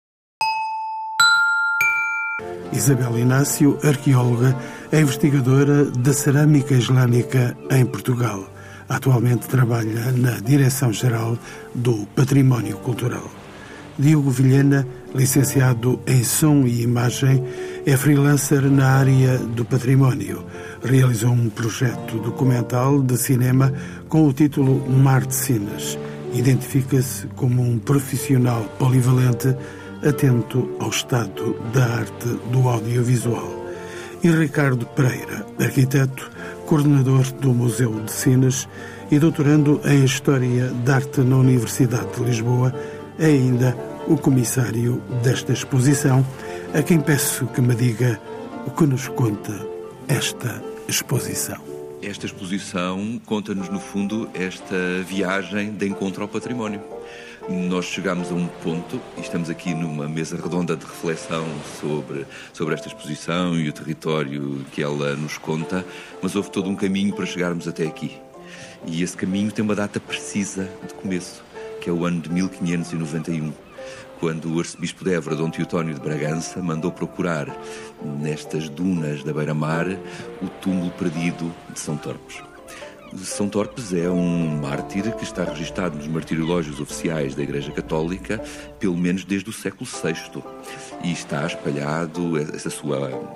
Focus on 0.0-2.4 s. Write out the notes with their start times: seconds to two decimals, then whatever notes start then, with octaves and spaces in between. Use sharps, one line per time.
0.41 A5
1.20 F6
1.81 D7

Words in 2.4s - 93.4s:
Isabel Inácio, arqueóloga, é investigadora da cerâmica islâmica em Portugal. Atualmente trabalha na Direção-Geral do Património Cultural. Diogo Vilhena, licenciado em Som e Imagem, é freelancer na área do património. Realizou um projeto documental de cinema com o título Mar de Cines. Identifica-se como um profissional polivalente atento ao estado da arte do audiovisual. E Ricardo Pereira, arquiteto, coordenador do Museu de Sines e doutorando em História da Arte na Universidade de Lisboa, é ainda o comissário desta exposição, a quem peço que me diga o que nos conta esta exposição. Esta exposição conta-nos, no fundo, esta viagem de encontro ao património nós chegamos a um ponto e estamos aqui numa mesa redonda de reflexão sobre, sobre esta exposição e o território que ela nos conta, mas houve todo um caminho para chegarmos até aqui. E esse caminho tem uma data precisa de começo, que é o ano de 1591 quando o arcebispo de Évora, Dom Teotónio de Bragança, mandou procurar nestas dunas da beira-mar o túmulo perdido de São Torpes. São Torpes é um mártir que está registado nos martirológios oficiais da Igreja Católica pelo menos desde o século VI e está espalhado essa sua